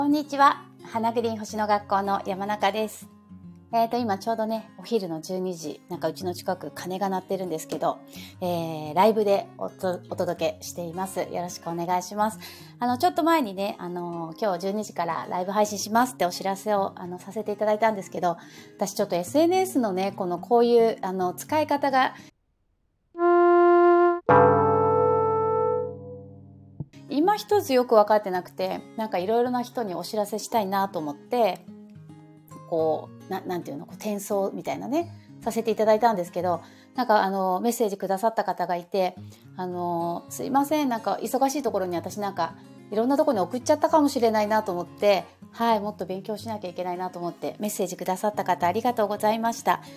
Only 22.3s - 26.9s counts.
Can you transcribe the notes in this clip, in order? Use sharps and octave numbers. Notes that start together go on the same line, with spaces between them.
F4
G2 C#3 G3 A4 B4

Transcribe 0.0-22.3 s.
こんにちは。花グリーン星の学校の山中です。えっ、ー、と、今ちょうどね、お昼の12時、なんかうちの近く鐘が鳴ってるんですけど、えー、ライブでお届けしています。よろしくお願いします。あの、ちょっと前にね、あの、今日12時からライブ配信しますってお知らせを、あの、させていただいたんですけど、私ちょっと SNS のね、このこういう、あの、使い方が